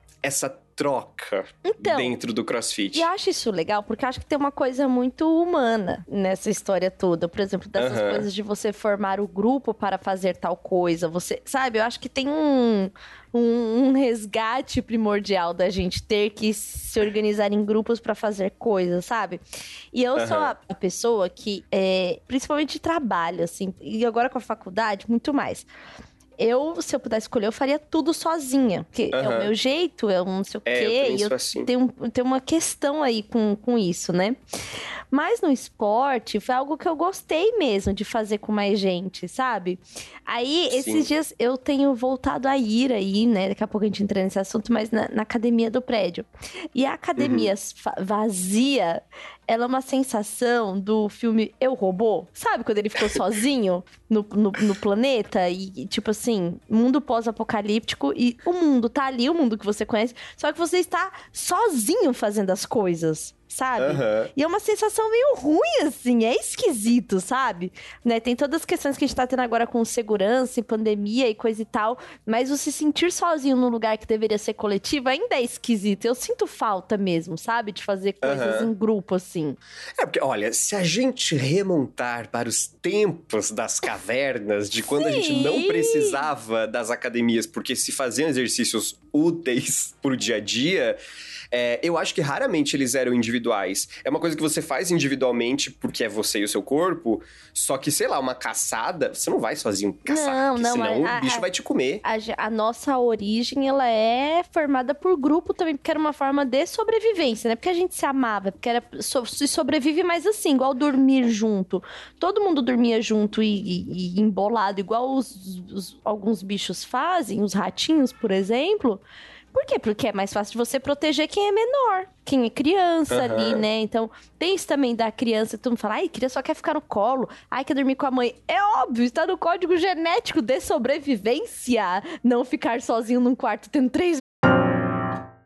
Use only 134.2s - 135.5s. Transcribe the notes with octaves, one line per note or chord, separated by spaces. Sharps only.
A#1 F#2 C4 C5 F6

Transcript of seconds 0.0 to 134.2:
essa troca Então, dentro do CrossFit. E eu acho isso legal, porque acho que tem uma coisa muito humana nessa história toda. Por exemplo, dessas Aham. coisas de você formar o grupo para fazer tal coisa. Você, sabe, eu acho que tem um, um, um resgate primordial da gente ter que se organizar em grupos para fazer coisas, sabe? E eu sou a a pessoa que, é, principalmente de trabalho, assim, e agora com a faculdade, muito mais. Eu, se eu pudesse escolher, eu faria tudo sozinha. Porque é o meu jeito, é um não sei o É, eu quê. também e eu assim. um, tem uma questão aí com, com isso, né? Mas no esporte foi algo que eu gostei mesmo de fazer com mais gente, sabe? Aí, esses Sim. dias eu tenho voltado a ir aí, né? Daqui a pouco a gente entra nesse assunto, mas na, na academia do prédio. E a academia fa- vazia, ela é uma sensação do filme Eu Robô. Sabe quando ele ficou sozinho no, no, no planeta? E, tipo assim, mundo pós-apocalíptico e o mundo tá ali, o mundo que você conhece, só que você está sozinho fazendo as coisas. Sabe? Aham. E é uma sensação meio ruim, assim, é esquisito, sabe? Né? Tem todas as questões que a gente tá tendo agora com segurança e pandemia e coisa e tal, mas você sentir sozinho num lugar que deveria ser coletivo ainda é esquisito. Eu sinto falta mesmo, sabe? De fazer coisas Aham. em grupo, assim. É porque, olha, se a gente remontar para os tempos das cavernas, de quando a gente não Sim. precisava das academias, porque se faziam exercícios úteis pro dia a dia, é, eu acho que raramente eles eram individuais. É uma coisa que você faz individualmente porque é você e o seu corpo, só que, sei lá, uma caçada, você não vai sozinho caçar, Não, não, senão a- o bicho a- vai te comer. A, a nossa origem, ela é formada por grupo também, porque era uma forma de sobrevivência, né? Porque a gente se amava, porque era, so- se sobrevive mais assim, igual dormir junto. Todo mundo dormia junto e, e- e embolado, igual os- os- alguns bichos fazem, os ratinhos, por exemplo. Por quê? Porque é mais fácil de você proteger quem é menor, quem é criança Aham. ali, né? Então, tem isso também da criança, todo mundo fala, ai, criança só quer ficar no colo, ai, quer dormir com a mãe. É óbvio, está no código genético de sobrevivência não ficar sozinho num quarto tendo três